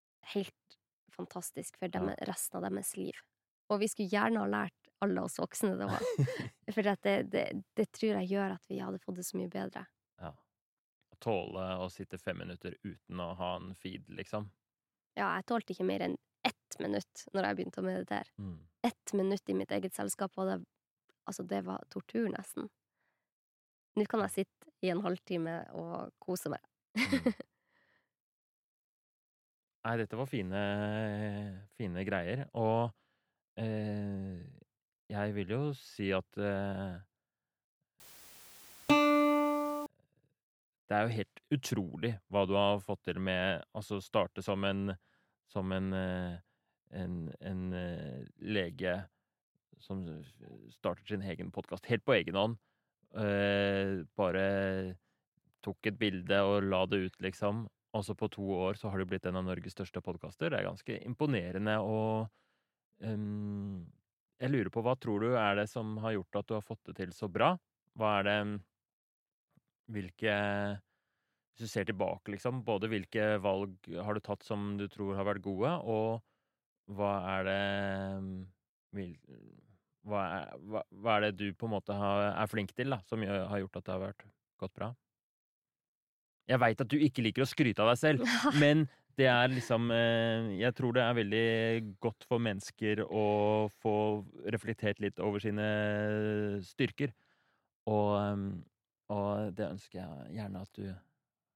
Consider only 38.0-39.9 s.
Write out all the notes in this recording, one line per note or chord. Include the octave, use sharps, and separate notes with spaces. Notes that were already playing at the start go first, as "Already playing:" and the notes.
D4